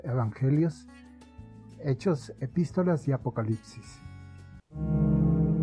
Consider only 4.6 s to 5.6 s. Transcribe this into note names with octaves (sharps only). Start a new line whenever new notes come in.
C#2 D#3 E3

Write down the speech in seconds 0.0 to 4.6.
evangelios, hechos, epístolas y apocalipsis.